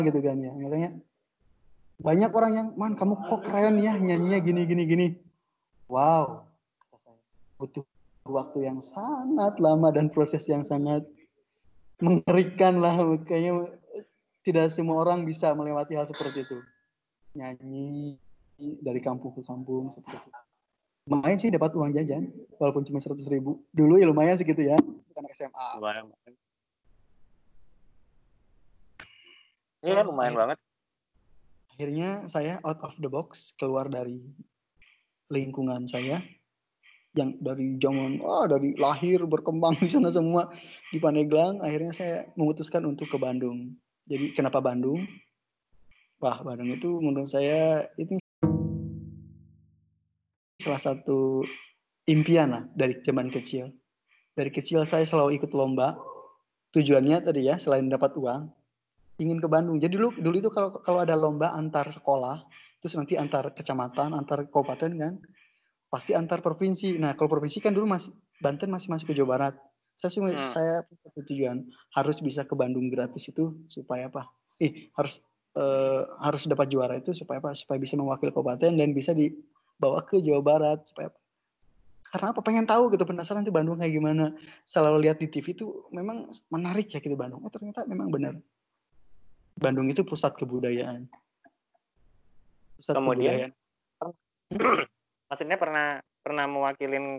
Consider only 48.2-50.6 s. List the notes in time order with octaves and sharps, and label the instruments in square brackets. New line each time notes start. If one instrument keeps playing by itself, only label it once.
[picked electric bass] E2 G#2 D#3 E3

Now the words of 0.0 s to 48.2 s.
gitu kan ya. Makanya banyak orang yang man kamu kok keren ya nyanyinya gini gini gini. Wow. Butuh waktu yang sangat lama dan proses yang sangat mengerikan lah. Kayaknya tidak semua orang bisa melewati hal seperti itu. Nyanyi dari kampung ke kampung seperti itu. Lumayan sih dapat uang jajan, walaupun cuma seratus ribu. Dulu ya lumayan segitu ya, anak SMA. Lumayan. Iya lumayan Akhir, banget. Akhirnya saya out of the box, keluar dari lingkungan saya yang dari zaman oh dari lahir berkembang di sana semua di Pandeglang akhirnya saya memutuskan untuk ke Bandung jadi kenapa Bandung? Wah, Bandung itu menurut saya ini